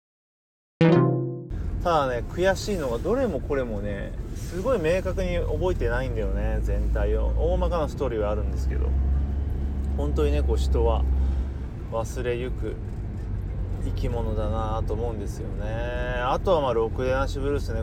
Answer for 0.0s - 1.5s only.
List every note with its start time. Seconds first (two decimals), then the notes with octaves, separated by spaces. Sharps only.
0.81 E3
0.85 D#4
0.88 F#3
0.92 F4
0.96 C3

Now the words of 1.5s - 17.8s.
ただね悔しいのがどれもこれもねすごい明確に覚えてないんだよね全体を。大まかなストーリーはあるんですけど。本当にねこう人は忘れゆく生き物だなと思うんですよね。あとはまあロクデナシブルースね。